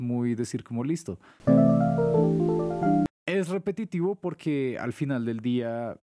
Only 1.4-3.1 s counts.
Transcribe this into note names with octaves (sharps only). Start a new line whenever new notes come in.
C3 E3 A3 C4 E4 D5
E5
D5
F5
A#4
E3 A3 D4 A4
G4
F4
A4
D5
F5
E3 G3 D4 F5